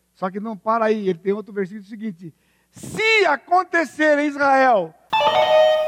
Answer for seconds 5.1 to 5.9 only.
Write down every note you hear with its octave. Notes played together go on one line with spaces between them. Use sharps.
A5
D5
D#5
F#5
D#5